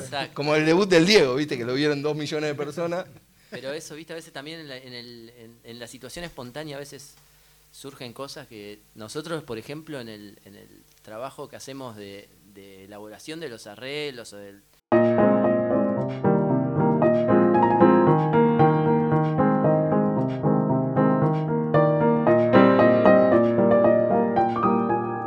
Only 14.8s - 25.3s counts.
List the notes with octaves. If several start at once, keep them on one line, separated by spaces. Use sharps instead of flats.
A#2 D#5
G#3 C4 D#5
A#2 D#5
G#3 C4 D5
C3
D#3 G3 A#3
C3
D#3 G3 A#3
A#2 D#5
F3 G#3 C4
A#2 G#5
A#5
G#5
F3 G#3 C4
D#3
A#3
D#3 G5
A#3
D#3
G#3 C4
D#3 D#5
G#3 C4
C3
D#3 G#3 C4
C3
D#3 G#3 C4
D#3
A#3
D#3 D5
A#3
A#2 D#5
G3 C4
A#2 D#5
G3 C4 D#5
A#2 D5
G3 A#3 D5
D5
A#2 D#5
G3 A#3 F5
A#2 G5
D6
G3 A#3 D#6
A#2 G#5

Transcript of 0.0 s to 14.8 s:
Exacto. Como el debut del Diego, viste, que lo vieron dos millones de personas. Pero eso, viste, a veces también en la, en el- en- en la situación espontánea a veces surgen cosas que nosotros, por ejemplo, en el, en el trabajo que hacemos de, de elaboración de los arreglos o del-